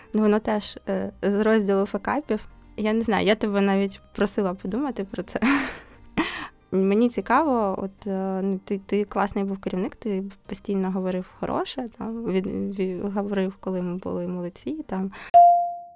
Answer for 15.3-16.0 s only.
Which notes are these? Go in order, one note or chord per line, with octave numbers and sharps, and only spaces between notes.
F5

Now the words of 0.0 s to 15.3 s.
ну воно теж е, з розділу факапів. Я не знаю, я тебе навіть просила подумати про це. Мені цікаво, от е, ну, ти ти класний був керівник, ти постійно говорив хороше, там від, від, говорив, коли ми були молодці, там